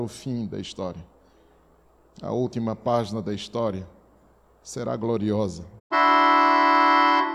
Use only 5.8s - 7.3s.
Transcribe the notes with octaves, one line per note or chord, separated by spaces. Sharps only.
D4 E4 F#4 E5 C6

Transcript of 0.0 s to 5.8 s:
o fim da história. A última página da história será gloriosa